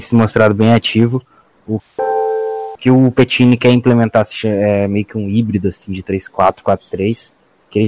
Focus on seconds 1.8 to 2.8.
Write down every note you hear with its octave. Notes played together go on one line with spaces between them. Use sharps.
A4 C5 G5